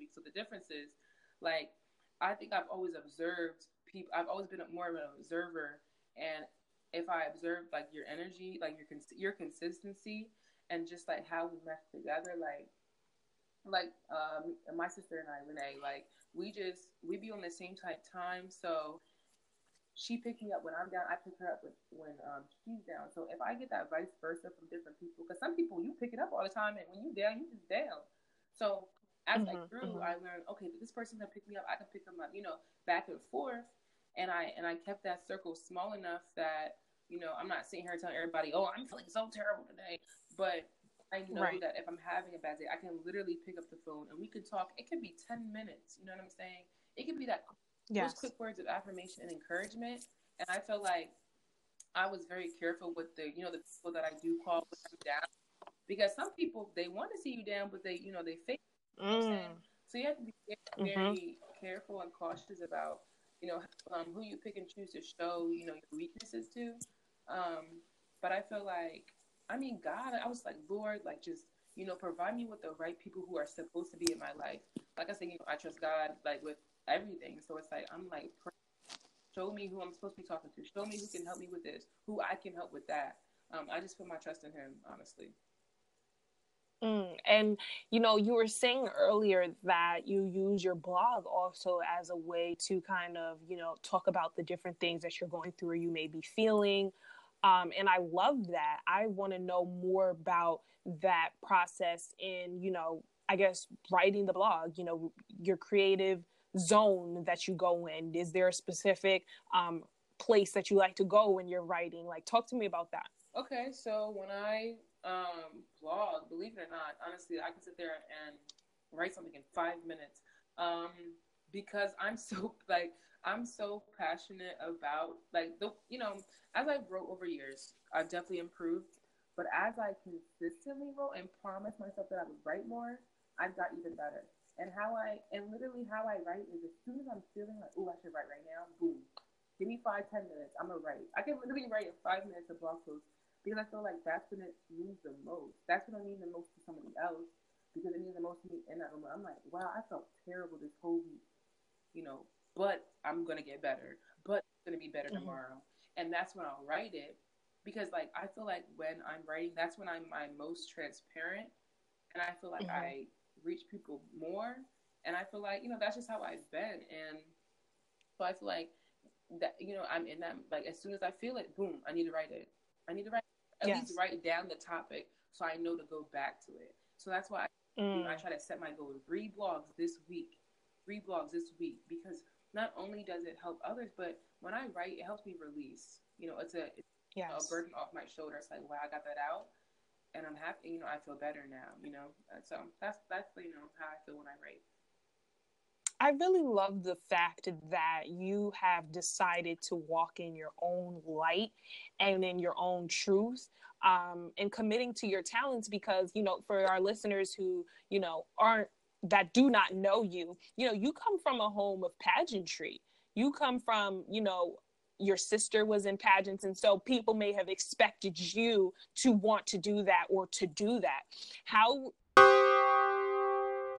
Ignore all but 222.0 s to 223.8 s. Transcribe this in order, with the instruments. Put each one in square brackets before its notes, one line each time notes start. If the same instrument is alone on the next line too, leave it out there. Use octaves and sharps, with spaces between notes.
[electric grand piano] G4 C5 C#6 D#6 F#6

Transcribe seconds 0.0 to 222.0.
week. So the difference is, like, I think I've always observed people. I've always been more of an observer, and if I observe like your energy, like your cons- your consistency, and just like how we mesh together, like like um, my sister and I, Renee, like we just we be on the same type time. So she picks me up when I'm down. I pick her up when um, she's down. So if I get that vice versa from different people, because some people you pick it up all the time, and when you down, you just down. So as mm-hmm, I grew, mm-hmm. I learned okay, this person can pick me up. I can pick them up, you know, back and forth. And I and I kept that circle small enough that you know I'm not sitting here telling everybody, oh, I'm feeling so terrible today. But I know right. that if I'm having a bad day, I can literally pick up the phone and we could talk. It could be ten minutes. You know what I'm saying? It could be that yes. those quick words of affirmation and encouragement. And I feel like I was very careful with the you know the people that I do call when I'm down because some people they want to see you down, but they you know they fake Mm. So you have to be very mm-hmm. careful and cautious about, you know, um, who you pick and choose to show, you know, your weaknesses to. Um, but I feel like, I mean, God, I was like, Lord, like just, you know, provide me with the right people who are supposed to be in my life. Like I said, you know, I trust God like with everything. So it's like I'm like, show me who I'm supposed to be talking to. Show me who can help me with this, who I can help with that. Um, I just put my trust in Him, honestly. Mm, and you know, you were saying earlier that you use your blog also as a way to kind of, you know, talk about the different things that you're going through or you may be feeling. Um, and I love that. I want to know more about that process in, you know, I guess writing the blog, you know, your creative zone that you go in. Is there a specific um, place that you like to go when you're writing? Like, talk to me about that. Okay, so when I um, blog, believe it or not, honestly, I can sit there and write something in five minutes. Um, because I'm so like I'm so passionate about like the you know as I wrote over years, I've definitely improved. But as I consistently wrote and promised myself that I would write more, I've got even better. And how I and literally how I write is as soon as I'm feeling like oh I should write right now, boom, give me five ten minutes, I'm gonna write. I can literally write in five minutes a blog post because I feel like that's when it means the most. That's when I mean the most to somebody else because it means the most to me in that moment. I'm like, wow, I felt terrible this whole week, you know, but I'm gonna get better. But it's gonna be better mm-hmm. tomorrow, and that's when I'll write it because like I feel like when I'm writing, that's when I'm my most transparent, and I feel like mm-hmm. I reach people more, and I feel like you know that's just how I've been, and so I feel like that you know I'm in that like as soon as I feel it, boom, I need to write it. I need to write at yes. least write down the topic so I know to go back to it. So that's why I, mm. you know, I try to set my goal: three blogs this week, three blogs this week, because not only does it help others, but when I write, it helps me release. You know, it's a it's yes. a burden off my shoulder. It's like, wow, I got that out, and I'm happy. You know, I feel better now. You know, so that's that's you know how I feel when I write. I really love the fact that you have decided to walk in your own light and in your own truth um, and committing to your talents because, you know, for our listeners who, you know, aren't that do not know you, you know, you come from a home of pageantry. You come from, you know, your sister was in pageants and so people may have expected you to want to do that or to do that how